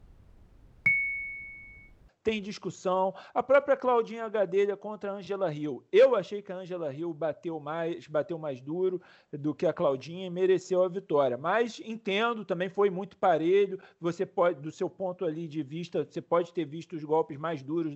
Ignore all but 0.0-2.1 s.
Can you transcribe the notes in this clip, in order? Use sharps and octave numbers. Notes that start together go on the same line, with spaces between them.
C#7